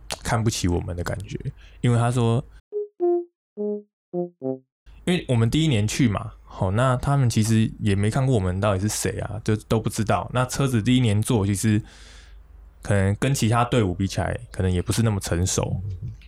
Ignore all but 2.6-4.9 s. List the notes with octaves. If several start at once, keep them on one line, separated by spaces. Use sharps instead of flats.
G#4
F4
G#3
F3
C3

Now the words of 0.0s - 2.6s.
看不起我们的感觉，因为他说，